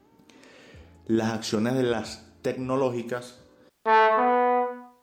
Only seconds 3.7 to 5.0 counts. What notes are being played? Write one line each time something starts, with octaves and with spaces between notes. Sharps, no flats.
A3
B3